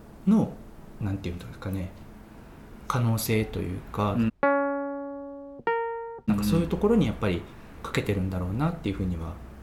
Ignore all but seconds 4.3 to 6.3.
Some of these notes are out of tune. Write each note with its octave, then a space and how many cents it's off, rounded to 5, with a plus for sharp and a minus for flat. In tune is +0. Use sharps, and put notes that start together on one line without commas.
C#4 +20
A#4 -15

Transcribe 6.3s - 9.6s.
なんかそういうところにやっぱりかけてるんだろうなっていうふうには